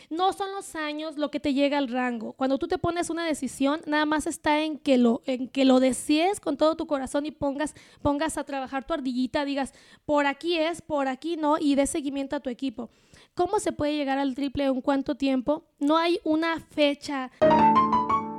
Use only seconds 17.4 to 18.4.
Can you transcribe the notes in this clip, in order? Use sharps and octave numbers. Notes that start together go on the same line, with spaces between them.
E3 A3 D4 D#5
A#5
A5
C6
B5
C#6